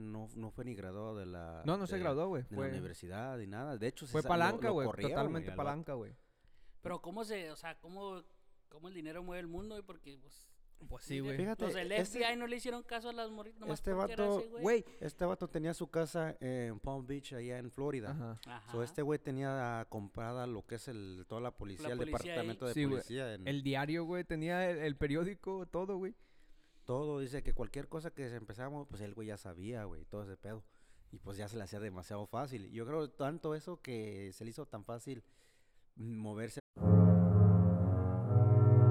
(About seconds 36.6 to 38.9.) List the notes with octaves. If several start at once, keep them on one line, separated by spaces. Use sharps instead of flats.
F2 G#2
F2 G#2
F#2 A#2
G#2 B2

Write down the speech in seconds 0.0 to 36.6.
no, no fue ni graduado de la... No, no se graduó, güey, De fue- la universidad y nada, de hecho... se Fue lo- palanca, güey, totalmente palanca, güey. Pero cómo se... O sea, cómo... Cómo el dinero mueve el mundo, güey, porque, pues... Pues sí, güey. Fíjate, Los del este- FBI no le hicieron caso a las morritas nomás Este vato, güey. güey, este vato tenía su casa en Palm Beach, allá en Florida. Ajá. Ajá. So, este güey tenía comprada lo que es el, toda la policía, La el ahí. departamento de Sí, policía. en- El diario, güey, tenía el, el periódico, todo, güey. Todo, dice que cualquier cosa que se empezamos, pues el güey ya sabía, güey, todo ese pedo. Y pues ya se le hacía demasiado fácil. Yo creo tanto eso que se le hizo tan fácil moverse